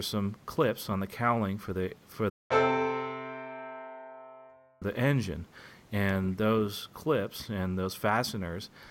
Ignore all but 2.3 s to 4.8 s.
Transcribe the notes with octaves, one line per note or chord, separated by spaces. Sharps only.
C3 C4 A4 E6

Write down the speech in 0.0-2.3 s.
some clips on the cowling for the for